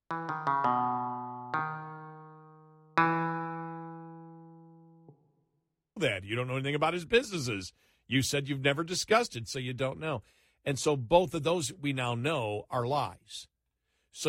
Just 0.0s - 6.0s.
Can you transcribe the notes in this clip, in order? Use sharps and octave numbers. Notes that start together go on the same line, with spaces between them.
E3
D#3
C#3
B2
D#3
E3